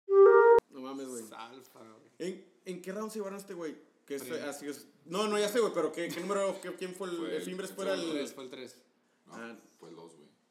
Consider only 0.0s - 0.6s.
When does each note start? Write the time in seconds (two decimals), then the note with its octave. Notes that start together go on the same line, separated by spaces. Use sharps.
0.08 G4
0.25 A#4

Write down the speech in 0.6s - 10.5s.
No mames, güey. Alfa, güey. ¿En, ¿En qué round se llevaron a este güey? Que es, así es. No, no, ya sé, güey, pero ¿qué, qué número, qué- quién fue el, Fue el el- Fimbres? Fue el el... 3, fue el 3. No, Ah. fue el 2, güey.